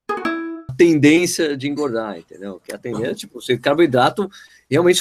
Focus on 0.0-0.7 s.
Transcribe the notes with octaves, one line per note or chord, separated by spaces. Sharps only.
G#4
F#4
E4